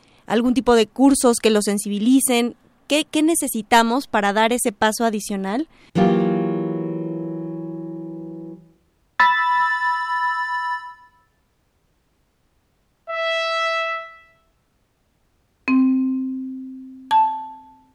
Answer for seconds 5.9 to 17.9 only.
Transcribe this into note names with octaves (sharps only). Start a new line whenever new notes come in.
E3 F#3 A#3 F4 G4
B5 E6 A6
E5
C4
A5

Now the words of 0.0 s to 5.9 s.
algún tipo de cursos que los sensibilicen. ¿Qué, ¿Qué necesitamos para dar ese paso adicional